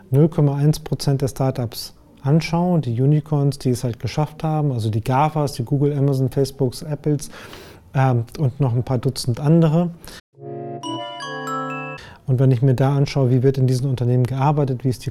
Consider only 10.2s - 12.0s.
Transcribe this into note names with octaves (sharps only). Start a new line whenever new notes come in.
A#2 C#3
B2 D4 E4 B5 F#7
D5 F5
D3 C4 C#6 G#6
E6
E7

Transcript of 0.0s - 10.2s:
0,1 Prozent der Startups anschaue, die Unicorns, die es halt geschafft haben, also die GAFAs, die Google, Amazon, Facebooks, Apples ähm, und noch ein paar Dutzend andere.